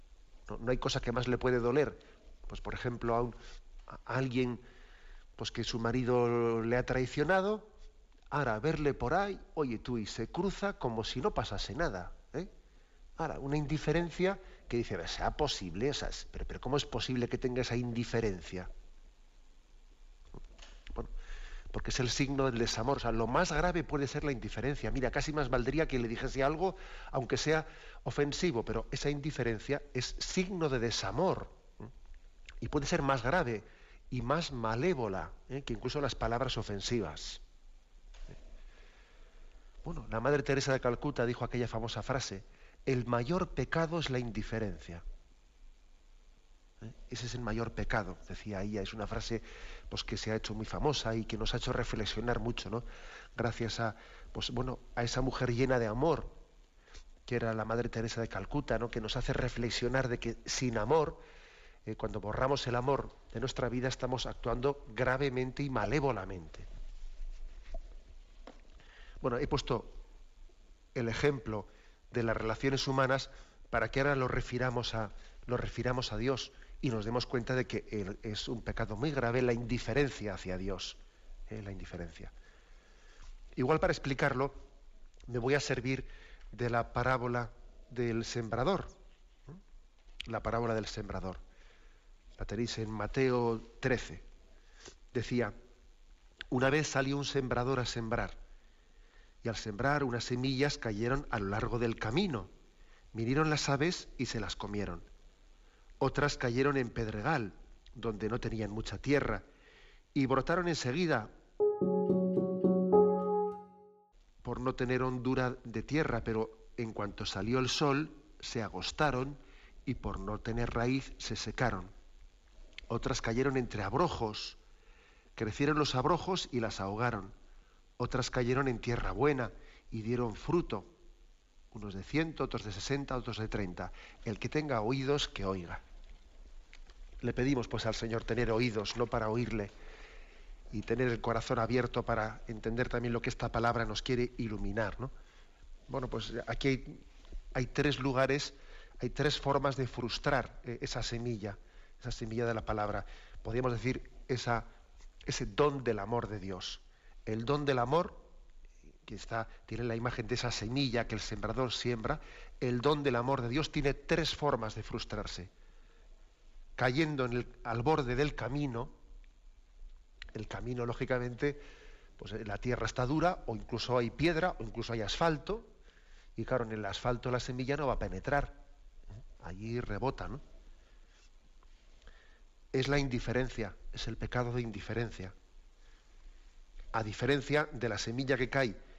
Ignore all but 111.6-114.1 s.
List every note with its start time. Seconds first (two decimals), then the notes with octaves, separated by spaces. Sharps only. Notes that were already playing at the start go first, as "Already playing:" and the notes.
Already playing: G#4
111.81 F#3
112.09 F#3
112.37 F#3
112.64 F#3
112.92 G#4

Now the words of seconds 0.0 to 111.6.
no, hay cosa que más le puede doler. Pues por ejemplo a, a, alguien pues que su marido le ha traicionado, ahora verle por ahí, oye tú, y se cruza como si no pasase nada. ¿Eh? Ahora, una indiferencia que dice, sea posible, pero, pero ¿cómo es posible que tenga esa indiferencia? porque es el signo del desamor. O sea, lo más grave puede ser la indiferencia. Mira, casi más valdría que le dijese algo, aunque sea ofensivo, pero esa indiferencia es signo de desamor. Y puede ser más grave y más malévola ¿eh? que incluso las palabras ofensivas. Bueno, la Madre Teresa de Calcuta dijo aquella famosa frase, el mayor pecado es la indiferencia. ¿eh? Ese es el mayor pecado, decía ella. Es una frase pues, que se ha hecho muy famosa y que nos ha hecho reflexionar mucho, ¿no? Gracias a, pues, bueno, a esa mujer llena de amor, que era la Madre Teresa de Calcuta, ¿no? que nos hace reflexionar de que sin amor, eh, cuando borramos el amor de nuestra vida, estamos actuando gravemente y malévolamente. Bueno, he puesto el ejemplo de las relaciones humanas para que ahora lo refiramos a, lo refiramos a Dios y nos demos cuenta de que es un pecado muy grave la indiferencia hacia Dios. ¿eh? La indiferencia. Igual para explicarlo, me voy a servir de la parábola del sembrador. La parábola del sembrador. La tenéis en Mateo 13. Decía, una vez salió un sembrador a sembrar, y al sembrar unas semillas cayeron a lo largo del camino. Vinieron las aves y se las comieron. Otras cayeron en pedregal, donde no tenían mucha tierra, y brotaron enseguida